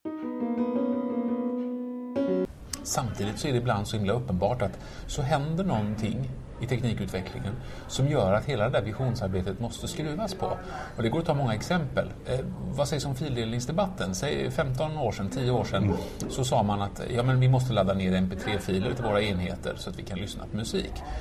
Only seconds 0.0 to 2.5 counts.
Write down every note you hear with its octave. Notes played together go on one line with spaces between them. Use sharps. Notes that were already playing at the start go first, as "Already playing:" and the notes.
D#4
B3
A#3
B3
C#4
B3
A#3
B3
C#4
F#3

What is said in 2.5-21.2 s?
Samtidigt så är det ibland så himla uppenbart att så händer någonting i teknikutvecklingen som gör att hela det där visionsarbetet måste skruvas på. Och det går att ta många exempel. Eh, vad sägs om fildelningsdebatten? Säg 15 år sedan, 10 år sedan så sa man att ja, men vi måste ladda ner mp3-filer till våra enheter så att vi kan lyssna på musik.